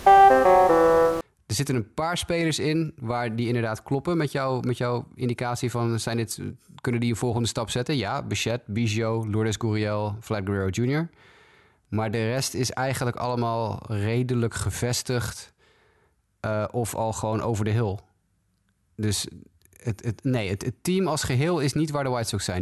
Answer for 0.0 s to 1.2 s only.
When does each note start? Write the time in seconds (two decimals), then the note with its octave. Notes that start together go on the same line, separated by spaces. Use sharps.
0.06 G4
0.30 C4
0.45 F#3
0.69 E3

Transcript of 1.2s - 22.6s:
Er zitten een paar spelers in waar die inderdaad kloppen met, jou, met jouw indicatie van zijn dit, kunnen die een volgende stap zetten? Ja, Bichette, Bijou, Lourdes Gurriel, Vlad Guerrero Jr. Maar de rest is eigenlijk allemaal redelijk gevestigd uh, of al gewoon over de hill. Dus het, het, nee, het, het, team als geheel is niet waar de White Sox zijn.